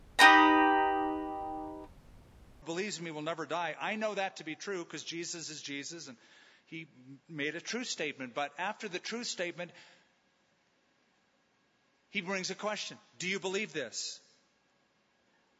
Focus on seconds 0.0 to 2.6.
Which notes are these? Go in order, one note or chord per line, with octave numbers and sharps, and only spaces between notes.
D#4 G4 B4 A#5